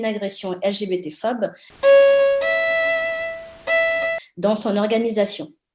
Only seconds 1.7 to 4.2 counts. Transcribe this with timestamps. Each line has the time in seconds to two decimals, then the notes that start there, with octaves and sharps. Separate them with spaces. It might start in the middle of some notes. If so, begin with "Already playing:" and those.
1.82 C#5
2.43 E5
3.68 E5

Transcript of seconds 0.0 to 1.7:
agression LGBT-phobe